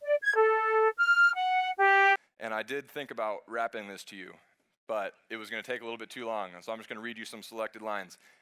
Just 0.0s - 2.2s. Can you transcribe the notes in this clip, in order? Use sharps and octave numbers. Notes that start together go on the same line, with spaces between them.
D5
G#6
A4
F6
F#5
G4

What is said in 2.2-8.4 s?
and I did think about rapping this to you, but it was going to take a little bit too long, so I'm just going to read you some selected lines.